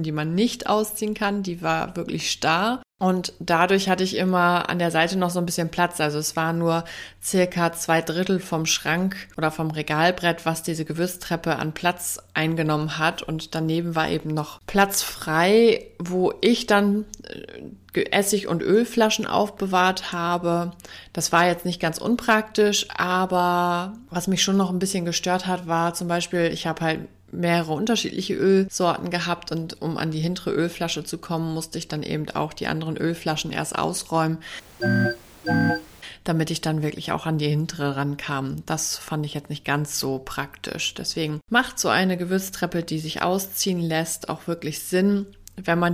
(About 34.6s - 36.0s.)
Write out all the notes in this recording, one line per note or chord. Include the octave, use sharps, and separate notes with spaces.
A#2 G3 B3 G6
G#2 E3 A#3 C#4 G6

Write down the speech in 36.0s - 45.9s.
damit ich dann wirklich auch an die hintere rankam. Das fand ich jetzt nicht ganz so praktisch. Deswegen macht so eine Gewürztreppe, die sich ausziehen lässt, auch wirklich Sinn, wenn man